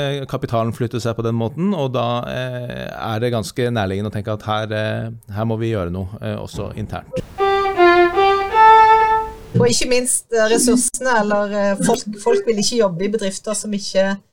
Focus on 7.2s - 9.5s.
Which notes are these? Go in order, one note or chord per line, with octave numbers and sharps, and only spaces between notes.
G4
F4
G4
A4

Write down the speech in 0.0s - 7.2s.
Kapitalen flytter seg på den måten, og da er det ganske nærliggende å tenke at her, her må vi gjøre noe, også internt.